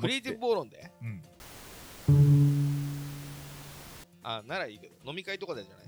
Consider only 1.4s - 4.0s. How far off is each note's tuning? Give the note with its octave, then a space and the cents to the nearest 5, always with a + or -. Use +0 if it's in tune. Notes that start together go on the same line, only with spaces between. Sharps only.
D3 -45